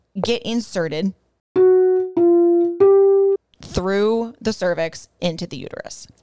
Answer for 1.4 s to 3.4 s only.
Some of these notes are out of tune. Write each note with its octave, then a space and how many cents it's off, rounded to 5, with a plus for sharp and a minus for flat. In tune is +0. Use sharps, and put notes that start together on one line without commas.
F#4 +0
F4 -25
G4 +5